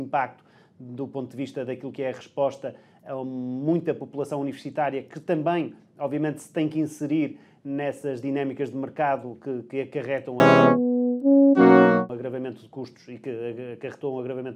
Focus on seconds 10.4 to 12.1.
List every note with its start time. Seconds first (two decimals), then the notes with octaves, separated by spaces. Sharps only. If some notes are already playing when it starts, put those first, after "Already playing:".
Already playing: C3 E3 G#3 C#4
10.59 B3
11.23 C#4
11.56 B2 F#3 A#3 C#4 D#4 F#4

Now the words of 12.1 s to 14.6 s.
agravamento de custos e que acarretou um agravamento